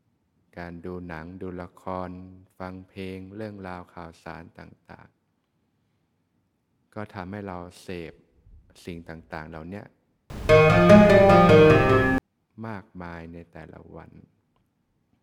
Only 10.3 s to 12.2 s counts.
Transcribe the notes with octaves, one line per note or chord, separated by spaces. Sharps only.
D#3
F3
G#3
G3
F3
D#3
C3
C3